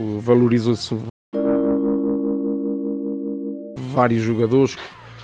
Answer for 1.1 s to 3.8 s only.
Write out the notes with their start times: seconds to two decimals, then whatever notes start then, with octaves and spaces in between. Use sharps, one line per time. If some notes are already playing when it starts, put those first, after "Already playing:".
1.33 G#3 C#4 E4 F4 A#4 D5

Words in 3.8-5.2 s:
vários jogadores